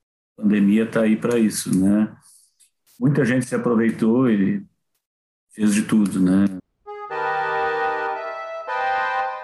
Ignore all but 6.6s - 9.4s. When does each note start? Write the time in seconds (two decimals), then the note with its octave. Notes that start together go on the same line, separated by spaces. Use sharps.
6.87 G#4
7.10 D#3 G4 A#4 B4 D#5 A5
8.15 E5
8.68 B4 C5 D#5 G5 A5 C6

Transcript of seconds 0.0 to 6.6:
pandemia está aí para isso, né? Muita gente se aproveitou e fez de tudo, né?